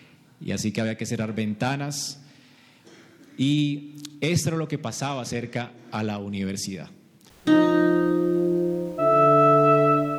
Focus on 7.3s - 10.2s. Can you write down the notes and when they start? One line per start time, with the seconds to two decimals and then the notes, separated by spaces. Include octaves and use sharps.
7.47 F3 D#4
8.99 D3 E5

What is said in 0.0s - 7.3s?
y así que había que cerrar ventanas y esto era lo que pasaba cerca a la universidad.